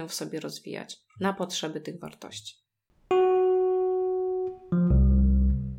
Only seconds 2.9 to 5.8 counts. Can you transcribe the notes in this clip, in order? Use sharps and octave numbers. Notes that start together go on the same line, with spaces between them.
F#4
F3
C2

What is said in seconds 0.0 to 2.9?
ją w sobie rozwijać na potrzeby tych wartości.